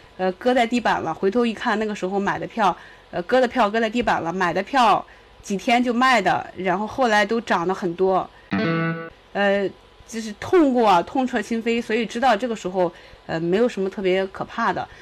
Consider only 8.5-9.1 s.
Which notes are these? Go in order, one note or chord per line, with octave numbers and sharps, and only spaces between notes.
G2
A3
E3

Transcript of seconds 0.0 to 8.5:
呃，搁在地板了，回头一看那个时候买的票，呃，搁的票搁在地板了，买的票几天就卖的，然后后来都涨了很多，